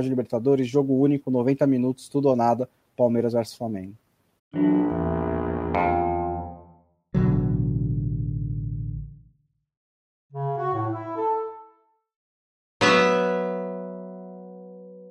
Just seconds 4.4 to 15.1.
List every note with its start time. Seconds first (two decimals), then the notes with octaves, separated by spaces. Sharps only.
4.54 A#1 E3 F#3 D4 E4
4.91 E2 E5
5.75 F2 F3
7.14 A1 B2 D3 F#3
10.33 C#3
10.57 F#4
10.74 A2
10.93 E4
11.16 A4
12.81 F#3 B3 E5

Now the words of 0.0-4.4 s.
de Libertadores, jogo único, 90 minutos, tudo ou nada, Palmeiras versus Flamengo.